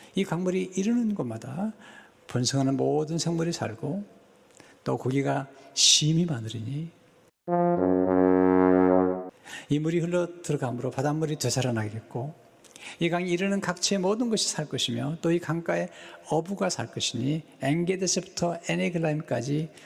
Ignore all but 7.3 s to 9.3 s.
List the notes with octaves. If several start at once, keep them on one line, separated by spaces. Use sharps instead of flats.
F3
F#2
F#2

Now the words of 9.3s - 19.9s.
이 물이 흘러 들어감으로 바닷물이 되살아나겠고 이 강이 이르는 각지의 모든 것이 살 것이며 또 이 강가에 어부가 살 것이니 엥게데스부터 에네글라임까지